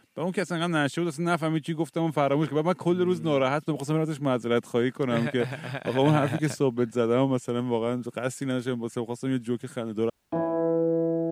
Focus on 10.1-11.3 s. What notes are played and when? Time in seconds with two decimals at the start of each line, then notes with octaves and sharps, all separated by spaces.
10.32 E3 E4